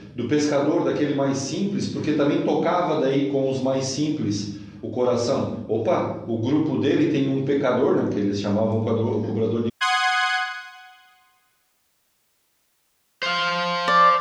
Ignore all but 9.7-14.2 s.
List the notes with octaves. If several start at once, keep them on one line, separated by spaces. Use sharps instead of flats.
F#5 C6 D#6 F#6 G#6
C5 F5
D5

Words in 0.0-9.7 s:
Do pescador, daquele mais simples, porque também tocava daí com os mais simples o coração. Opa, o grupo dele tem um pecador, né, que eles chamavam o cobrador, cobrador de